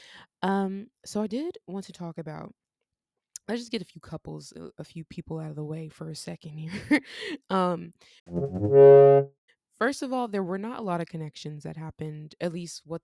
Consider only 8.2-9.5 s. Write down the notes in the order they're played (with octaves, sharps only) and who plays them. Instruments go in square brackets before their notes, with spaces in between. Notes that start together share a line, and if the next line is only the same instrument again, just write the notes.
[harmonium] F2
C#3
F#2
G#2
C#3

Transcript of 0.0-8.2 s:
Um, so I did want to talk about. Let's just get a few couples, a, a few people out of the way for a second here. um,